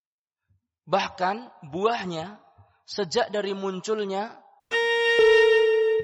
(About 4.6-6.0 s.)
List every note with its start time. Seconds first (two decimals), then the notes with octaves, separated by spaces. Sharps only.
4.71 A#4 A#5
5.19 A4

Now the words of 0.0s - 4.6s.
Bahkan buahnya sejak dari munculnya